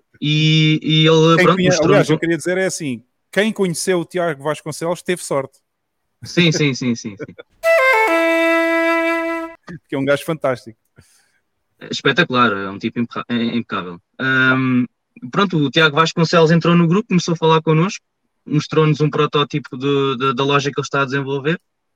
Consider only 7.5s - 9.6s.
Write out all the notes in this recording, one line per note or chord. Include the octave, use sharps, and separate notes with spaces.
E5
C5
A4
E4